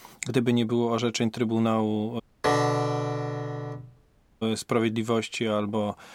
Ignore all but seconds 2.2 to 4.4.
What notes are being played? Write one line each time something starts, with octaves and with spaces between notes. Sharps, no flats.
B2 D3